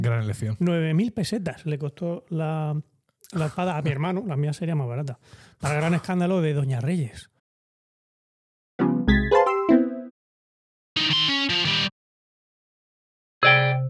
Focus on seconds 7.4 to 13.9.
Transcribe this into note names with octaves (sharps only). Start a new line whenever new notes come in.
C#3 F3 G3 B3
B1 C3 G#3 G#6 A6 B6
G#4 B4 C5 F5 A5 C6
G4 C6 E6
B3 C4 E4
E3 D#4
D#3 C6
C#4
F3
D#3 G3
C3 G#4 D5 G5